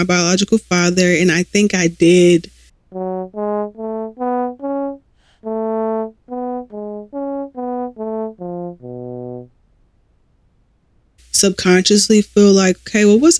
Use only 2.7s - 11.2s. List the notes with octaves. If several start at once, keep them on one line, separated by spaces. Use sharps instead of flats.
F#3
G#3
A3
B3
C#4
A3
B3
G#3
C#4
B3
A3
F3
B2